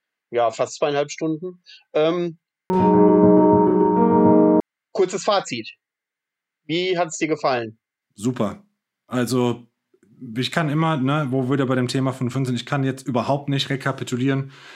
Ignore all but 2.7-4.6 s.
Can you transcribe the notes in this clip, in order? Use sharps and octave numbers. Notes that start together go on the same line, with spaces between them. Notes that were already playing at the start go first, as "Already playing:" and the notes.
Already playing: F#3
G#2
G#2
F#3
G#2
F#3
G#2
F#3
F#3
A#3
G#2
G#2